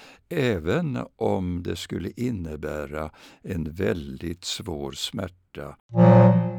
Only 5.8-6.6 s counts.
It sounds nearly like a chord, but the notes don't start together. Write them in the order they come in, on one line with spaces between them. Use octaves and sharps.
A#2 F3 F#3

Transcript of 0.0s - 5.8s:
även om det skulle innebära en väldigt svår smärta